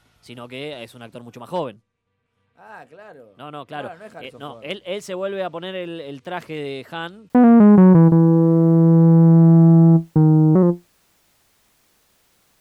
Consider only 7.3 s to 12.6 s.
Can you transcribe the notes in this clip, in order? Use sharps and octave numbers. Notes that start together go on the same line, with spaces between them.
B3
A#3
G#3
F#3
E3
E3
D#3
F#3
F3